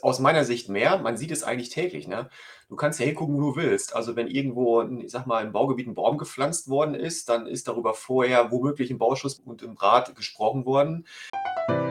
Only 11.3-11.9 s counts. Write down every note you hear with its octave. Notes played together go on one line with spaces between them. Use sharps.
G5
F#5
E5
C3 E3 B4 D5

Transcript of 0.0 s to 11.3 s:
aus meiner Sicht mehr. Man sieht es eigentlich täglich. Ne? Du kannst ja hingucken, wo du willst. Also wenn irgendwo, ich sag mal, im Baugebiet ein Baum gepflanzt worden ist, dann ist darüber vorher womöglich im Bauschuss und im Rat gesprochen worden.